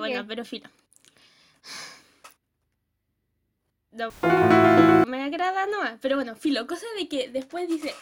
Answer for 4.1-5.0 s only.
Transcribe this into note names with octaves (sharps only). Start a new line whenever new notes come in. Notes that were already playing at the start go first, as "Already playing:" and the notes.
E3 F4
F#4
A2 F4
E4 F#4
A2 F4
E3 E4
F#4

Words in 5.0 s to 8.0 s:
me agrada nomás. Pero bueno, filo. Cosa de que después dice,